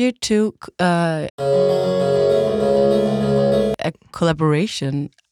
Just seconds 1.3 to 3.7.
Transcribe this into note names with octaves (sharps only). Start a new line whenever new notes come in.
C#3
F#2
F#3
F#2
C#3
F#2
A3
C#2
C#3
C#2
A3
C#2
C#3
C#2
A3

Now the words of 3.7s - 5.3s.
a collaboration